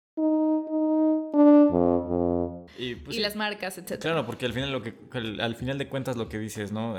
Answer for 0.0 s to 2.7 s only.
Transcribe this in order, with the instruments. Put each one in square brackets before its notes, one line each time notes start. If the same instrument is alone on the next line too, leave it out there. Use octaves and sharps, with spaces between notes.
[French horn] D#4
D#4
D4
F2
F2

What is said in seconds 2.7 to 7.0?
Y, pues las marcas, etc. Claro, porque al final, lo que, al final de cuentas lo que dices, ¿no?